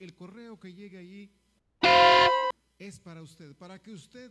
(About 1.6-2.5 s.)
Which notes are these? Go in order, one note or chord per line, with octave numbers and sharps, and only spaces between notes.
F#4 C5 F5 B5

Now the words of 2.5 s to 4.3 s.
es para usted, para que usted